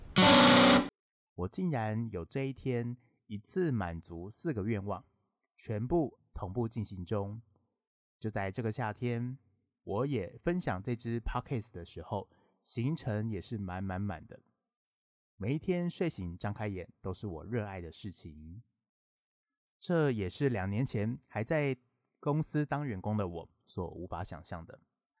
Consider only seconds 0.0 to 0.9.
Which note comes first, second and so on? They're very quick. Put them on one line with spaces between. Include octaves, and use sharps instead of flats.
F#3 D4 C#4 B3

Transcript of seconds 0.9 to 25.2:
我竟然有这一天。一次满足四个愿望，全部同步进行中。就在这个夏天，我也分享这支 Podcast 的时候，行程也是满满满的。每一天睡醒张开眼，都是我热爱的事情。这也是两年前还在公司当员工的我所无法想象的。